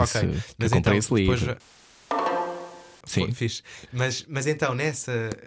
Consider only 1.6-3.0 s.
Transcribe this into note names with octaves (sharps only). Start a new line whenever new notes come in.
D3
F#3
F3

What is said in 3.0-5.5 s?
Sim. Fiz. Mas, mas então, nessa.